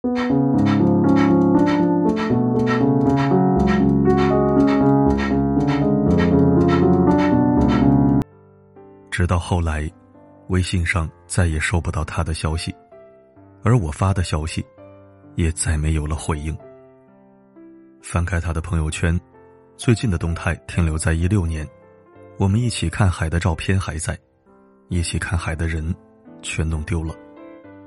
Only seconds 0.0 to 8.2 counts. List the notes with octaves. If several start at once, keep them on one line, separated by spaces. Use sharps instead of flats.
B3
C#3
G#2
F3
C#4
F3
D4
F3
A3
B2
A3
C#3
C#3
F#3
C#2
C#3
F#4
G#3
C#4
C#3
C#2
C#3
D3
G#3
F2
C#3
F4
F#3
D4
B2
C#2
C#3